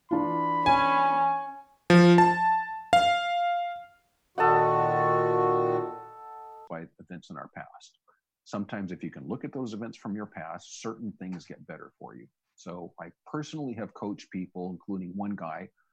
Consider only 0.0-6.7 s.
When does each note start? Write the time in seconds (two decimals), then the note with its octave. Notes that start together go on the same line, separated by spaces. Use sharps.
0.11 E3 D4 F4 B5
0.66 C#4 G#5
1.90 F3
2.18 A5
2.93 F5
4.38 A#2 D#3 F#4 A4 D#5 F#5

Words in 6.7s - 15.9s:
by events in our past. Sometimes, if you can look at those events from your past, certain things get better for you. So I personally have coached people, including one guy